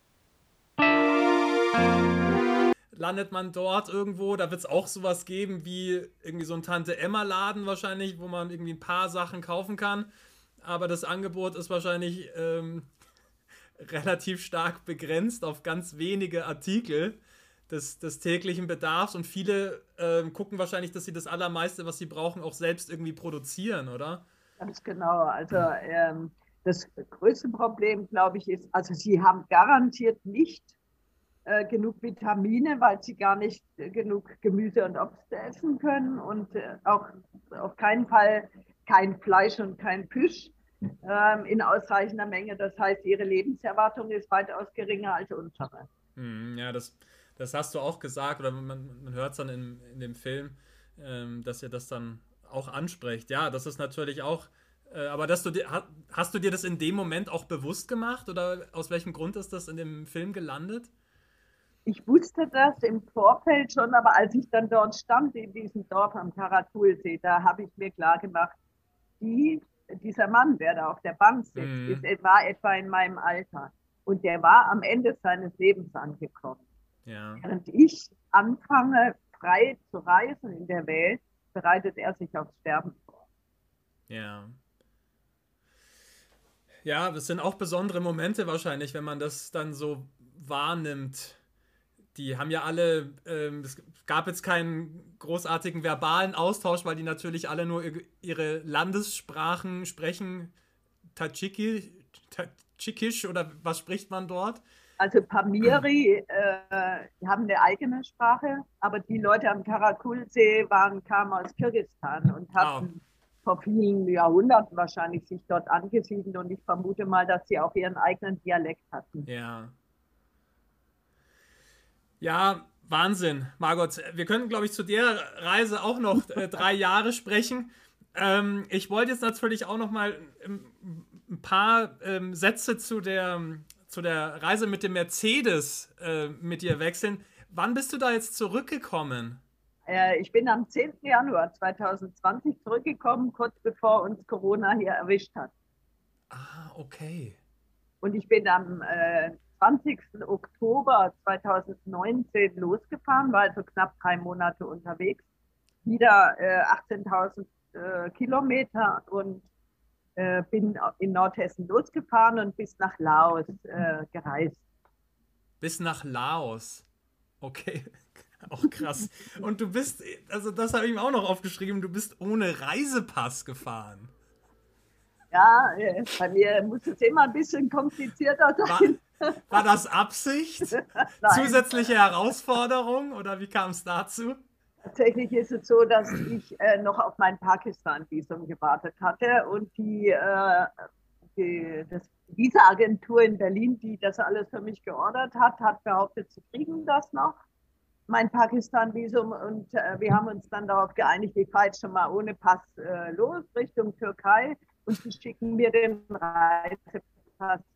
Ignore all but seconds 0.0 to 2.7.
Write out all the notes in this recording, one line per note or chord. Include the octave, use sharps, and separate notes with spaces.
D4 F4 A#4 E5 D6
F2 A#3
B3 F4 G4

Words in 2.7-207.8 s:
landet man dort irgendwo. Da wird es auch sowas geben wie irgendwie so ein Tante-Emma-Laden wahrscheinlich, wo man irgendwie ein paar Sachen kaufen kann aber das Angebot ist wahrscheinlich ähm, relativ stark begrenzt auf ganz wenige Artikel des, des täglichen Bedarfs und viele ähm, gucken wahrscheinlich, dass sie das Allermeiste, was sie brauchen, auch selbst irgendwie produzieren, oder? Ganz genau. Also ähm, das größte Problem, glaube ich, ist, also sie haben garantiert nicht äh, genug Vitamine, weil sie gar nicht äh, genug Gemüse und Obst essen können und äh, auch auf keinen Fall kein Fleisch und kein Fisch ähm, in ausreichender Menge. Das heißt, ihre Lebenserwartung ist weitaus geringer als unsere. Hm, ja, das, das hast du auch gesagt, oder man, man hört es dann in, in dem Film, ähm, dass ihr das dann auch ansprecht. Ja, das ist natürlich auch, äh, aber dass du dir, hast du dir das in dem Moment auch bewusst gemacht oder aus welchem Grund ist das in dem Film gelandet? Ich wusste das im Vorfeld schon, aber als ich dann dort stand in diesem Dorf am Karatulsee, da habe ich mir klar gemacht, die, dieser Mann, der da auf der Bank sitzt, mhm. ist, war etwa in meinem Alter. Und der war am Ende seines Lebens angekommen. Ja. Während ich anfange, frei zu reisen in der Welt, bereitet er sich aufs Sterben vor. Ja. Ja, das sind auch besondere Momente wahrscheinlich, wenn man das dann so wahrnimmt die haben ja alle, ähm, es gab jetzt keinen großartigen verbalen Austausch, weil die natürlich alle nur ihre Landessprachen sprechen. Tadschiki, Tadschikisch oder was spricht man dort? Also Pamiri äh, haben eine eigene Sprache, aber die Leute am Karakulsee waren, kamen aus Kirgistan und hatten oh. vor vielen Jahrhunderten wahrscheinlich sich dort angesiedelt und ich vermute mal, dass sie auch ihren eigenen Dialekt hatten. Ja, ja, Wahnsinn, Margot. Wir können, glaube ich, zu der Reise auch noch äh, drei Jahre sprechen. Ähm, ich wollte jetzt natürlich auch noch mal ähm, ein paar ähm, Sätze zu der, zu der Reise mit dem Mercedes äh, mit dir wechseln. Wann bist du da jetzt zurückgekommen? Äh, ich bin am 10. Januar 2020 zurückgekommen, kurz bevor uns Corona hier erwischt hat. Ah, okay. Und ich bin am äh, 20. Oktober 2019 losgefahren, war also knapp drei Monate unterwegs, wieder äh, 18.000 äh, Kilometer und äh, bin in Nordhessen losgefahren und bis nach Laos äh, gereist. Bis nach Laos. Okay, auch krass. Und du bist, also das habe ich mir auch noch aufgeschrieben, du bist ohne Reisepass gefahren. Ja, äh, bei mir muss es immer ein bisschen komplizierter sein. War das Absicht? Zusätzliche Herausforderung oder wie kam es dazu? Tatsächlich ist es so, dass ich äh, noch auf mein Pakistan-Visum gewartet hatte und die, äh, die das, diese Agentur in Berlin, die das alles für mich geordert hat, hat behauptet, sie kriegen das noch, mein Pakistan-Visum. Und äh, wir haben uns dann darauf geeinigt, ich fahre jetzt schon mal ohne Pass äh, los Richtung Türkei und sie schicken mir den Reisepass